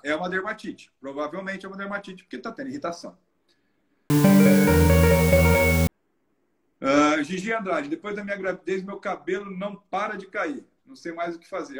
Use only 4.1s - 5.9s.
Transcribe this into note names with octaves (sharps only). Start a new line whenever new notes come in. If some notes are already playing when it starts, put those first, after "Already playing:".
Already playing: D3
G3 D5
A#4
D3 C#5
E2 A#4
E2 C#5
A#4
E2 C#5
E2 C#5
A#4
E2 C#5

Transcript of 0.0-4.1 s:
É uma dermatite. Provavelmente é uma dermatite porque está tendo irritação.